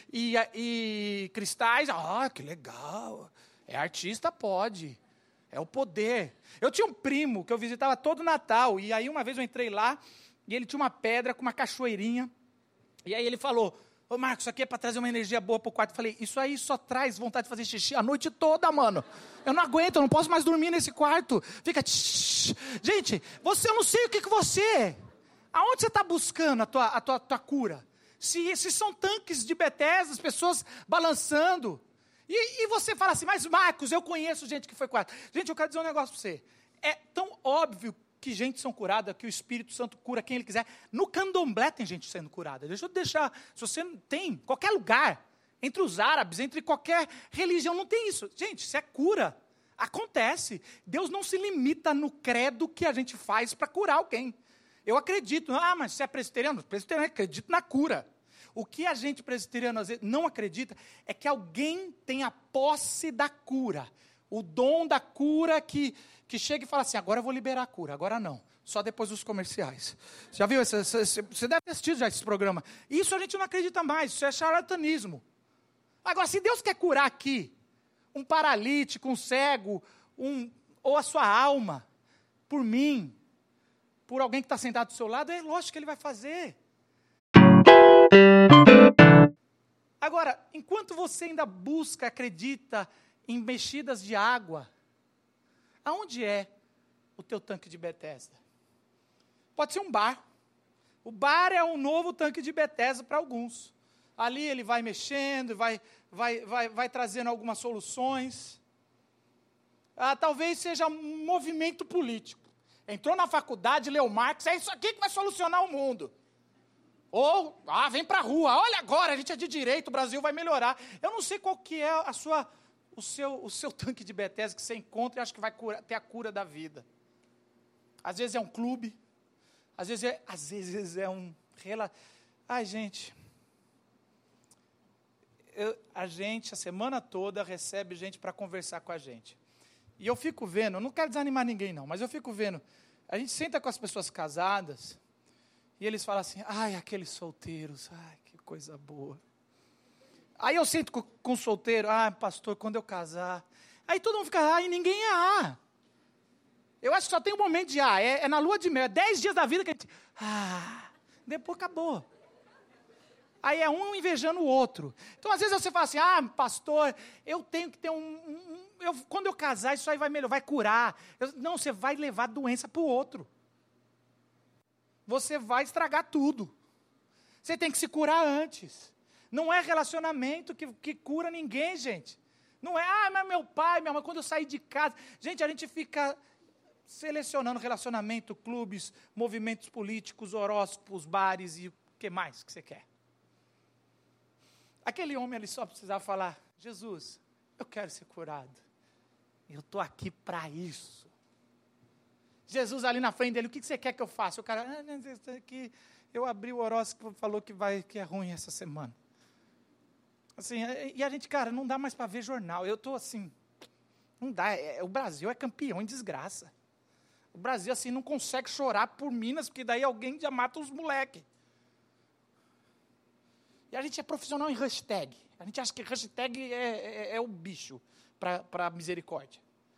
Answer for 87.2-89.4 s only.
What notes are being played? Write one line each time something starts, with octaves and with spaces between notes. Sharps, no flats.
A2 C#3 F#3
F4 G4 B4 E5 G#5
G3 G4
C#3 D4 C6
G#3 A3 C4 D4 B4 D5
C2 D3 E3 D4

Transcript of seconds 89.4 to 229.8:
Agora, enquanto você ainda busca, acredita em mexidas de água, aonde é o teu tanque de Bethesda? Pode ser um bar. O bar é um novo tanque de Bethesda para alguns. Ali ele vai mexendo, vai, vai, vai, vai trazendo algumas soluções. Ah, talvez seja um movimento político. Entrou na faculdade, leu Marx, é isso aqui que vai solucionar o mundo. Ou, ah, vem para a rua, olha agora, a gente é de direito, o Brasil vai melhorar. Eu não sei qual que é a sua, o, seu, o seu tanque de Bethesda que você encontra e acha que vai ter a cura da vida. Às vezes é um clube, às vezes é, às vezes é um... Ai, gente, eu, a gente, a semana toda, recebe gente para conversar com a gente. E eu fico vendo, não quero desanimar ninguém não, mas eu fico vendo, a gente senta com as pessoas casadas, e eles falam assim: ai, aqueles solteiros, ai, que coisa boa. Aí eu sinto com, com solteiro, ah, pastor, quando eu casar. Aí todo mundo fica, ai, ninguém é ah. Eu acho que só tem um momento de ah, é, é na lua de mel, é dez dias da vida que a gente, ah, depois acabou. Aí é um invejando o outro. Então, às vezes você fala assim: ah, pastor, eu tenho que ter um. um eu, quando eu casar, isso aí vai melhorar, vai curar. Eu, não, você vai levar doença para o outro você vai estragar tudo. Você tem que se curar antes. Não é relacionamento que, que cura ninguém, gente. Não é, ah, mas meu pai, minha mãe, quando eu saí de casa. Gente, a gente fica selecionando relacionamento, clubes, movimentos políticos, horóscopos, bares e o que mais que você quer. Aquele homem ele só precisava falar: Jesus, eu quero ser curado. Eu estou aqui para isso. Jesus ali na frente dele, o que você quer que eu faça? O cara, ah, aqui, eu abri o horóscopo falou que vai que é ruim essa semana. Assim, e a gente, cara, não dá mais para ver jornal. Eu estou assim, não dá. É, é, o Brasil é campeão em desgraça. O Brasil assim não consegue chorar por Minas, porque daí alguém já mata os moleques. E a gente é profissional em hashtag. A gente acha que hashtag é, é, é o bicho para misericórdia.